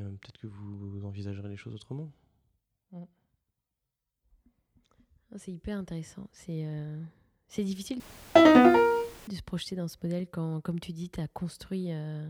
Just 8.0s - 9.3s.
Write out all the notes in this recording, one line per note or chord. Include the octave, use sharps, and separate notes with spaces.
E4
D#4
B3
F4
A#4